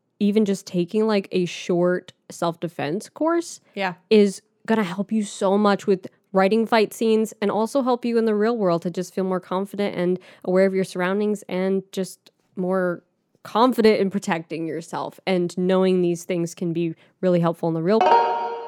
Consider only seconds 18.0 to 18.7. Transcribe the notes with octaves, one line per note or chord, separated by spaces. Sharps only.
F#4
D#4
A#4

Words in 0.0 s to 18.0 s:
even just taking like a short self defense course Yeah. is gonna help you so much with writing fight scenes and also help you in the real world to just feel more confident and aware of your surroundings and just more confident in protecting yourself and knowing these things can be really helpful in the real